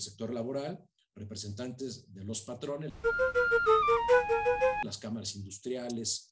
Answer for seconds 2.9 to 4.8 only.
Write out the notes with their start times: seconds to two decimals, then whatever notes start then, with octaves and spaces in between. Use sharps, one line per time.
3.04 A#4 F6
3.19 C5
3.34 B4 F6
3.51 A#4
3.66 A4 D#6
3.82 D6
3.88 A#4
3.97 A#5
4.09 B4
4.13 G#5
4.29 A#4
4.45 B4
4.61 C5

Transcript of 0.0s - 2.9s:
sector laboral, representantes de los patrones,